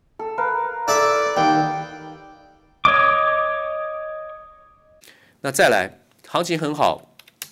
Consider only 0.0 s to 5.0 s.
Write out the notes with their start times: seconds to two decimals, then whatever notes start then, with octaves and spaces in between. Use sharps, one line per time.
0.19 A4
0.38 A#4 B4 F5
0.88 E4 A4 D5 E5
1.37 D#2 G3 G5
2.85 C#5 D#5 D6